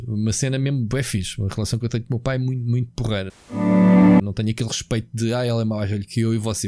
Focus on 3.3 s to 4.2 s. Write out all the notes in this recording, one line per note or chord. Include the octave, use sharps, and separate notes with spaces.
A2 F#3 B3 D4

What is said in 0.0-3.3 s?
Uma cena mesmo é fixe. Uma relação que eu tenho com o meu pai é muito, muito porreira.